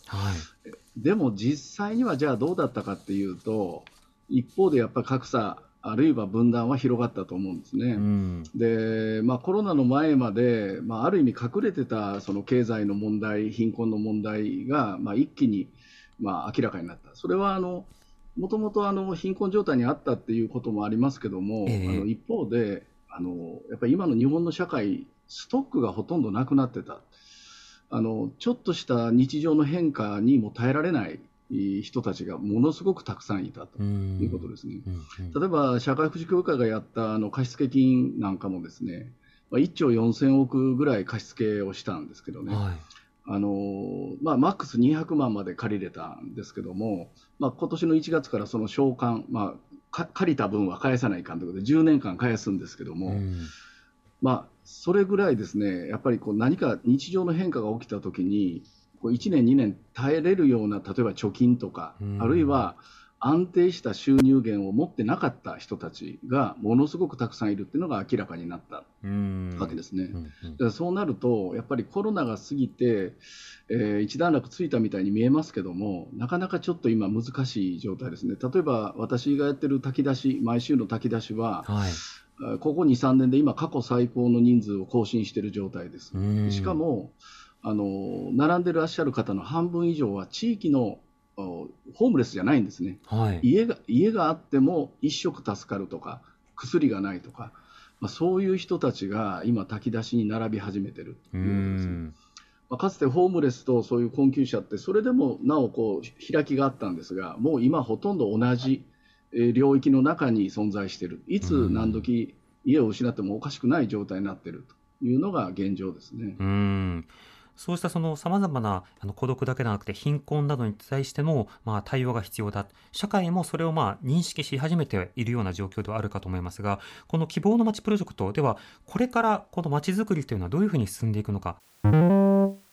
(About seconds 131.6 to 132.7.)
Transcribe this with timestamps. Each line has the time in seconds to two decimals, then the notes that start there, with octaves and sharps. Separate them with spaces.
131.84 G#2
131.93 D#3
132.01 F3
132.10 G3